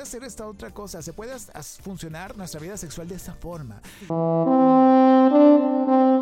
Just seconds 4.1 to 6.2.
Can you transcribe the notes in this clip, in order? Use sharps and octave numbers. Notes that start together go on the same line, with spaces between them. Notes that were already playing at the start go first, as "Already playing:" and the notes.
Already playing: E3
C4
D4
C4
C4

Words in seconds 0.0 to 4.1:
hacer esta otra cosa, se puede funcionar nuestra vida sexual de esta forma.